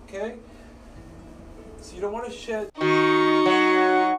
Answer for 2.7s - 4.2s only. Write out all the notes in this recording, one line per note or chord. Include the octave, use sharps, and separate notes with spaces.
D#3 D#4 F#4 C#6
F#3